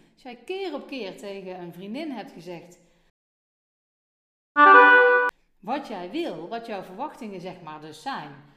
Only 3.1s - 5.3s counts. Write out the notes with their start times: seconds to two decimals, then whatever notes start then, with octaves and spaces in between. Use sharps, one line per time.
4.57 D4
4.66 G4
4.74 B4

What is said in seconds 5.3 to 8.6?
wat jij wil, wat jouw verwachtingen zeg maar dus zijn,